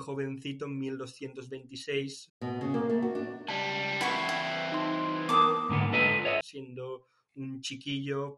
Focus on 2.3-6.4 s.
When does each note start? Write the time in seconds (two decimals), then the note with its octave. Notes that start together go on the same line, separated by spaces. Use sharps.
2.41 B2
2.61 C#3
2.74 A#3
2.89 A3
3.02 F#4
3.15 D4
3.48 C#2 G3 A5
4.01 E3 C4 E4 F#5 C#6
4.29 E4
4.72 D#4 C6
5.29 B3 A#4 A5 D6 D#6
5.69 G#2 D3 A#3 B3
5.92 D4 F4 A4 B4 D#5
6.25 C#5 D#5 E5